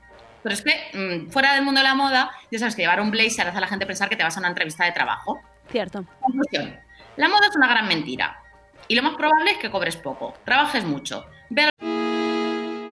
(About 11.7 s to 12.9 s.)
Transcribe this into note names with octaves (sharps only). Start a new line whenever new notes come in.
A#3 E4 G#4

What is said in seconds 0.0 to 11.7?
Pero es que mm, fuera del mundo de la moda, ya sabes que llevar un blazer hace a la gente pensar que te vas a una entrevista de trabajo. Cierto. Conclusión. La moda es una gran mentira. Y lo más probable es que cobres poco, trabajes mucho, veas